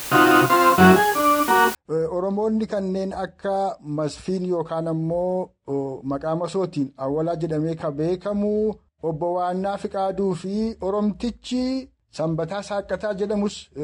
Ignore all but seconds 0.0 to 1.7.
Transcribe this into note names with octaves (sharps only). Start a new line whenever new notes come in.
C3 D#4 F4 F#4
C4 F4 C5
F#2 F#3 E4 F#4
G#4
D4
A#3 F#4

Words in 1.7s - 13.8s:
Oromoonni kanneen akka masfiin yookaan ammoo maqaa masootiin awwalaa jedhamee kan beekamu obbo Waannaa Fiqaaduu fi Oromtichi Sanbataa Saaqataa jedhamus